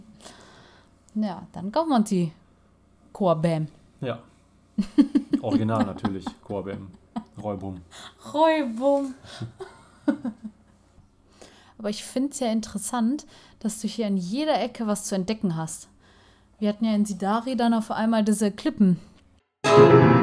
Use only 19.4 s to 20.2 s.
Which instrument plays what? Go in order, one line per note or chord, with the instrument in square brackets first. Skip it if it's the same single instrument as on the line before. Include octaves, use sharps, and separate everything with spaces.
[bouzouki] A#2 G#3 E4 G#4
[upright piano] C#3 F3
C3 E3
A#2 C#3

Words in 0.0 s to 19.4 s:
Ja, dann kaufen wir uns die Corbam. Ja. Original natürlich. Corbem. Reubum. Räubung. Aber ich finde es ja interessant, dass du hier an jeder Ecke was zu entdecken hast. Wir hatten ja in Sidari dann auf einmal diese Klippen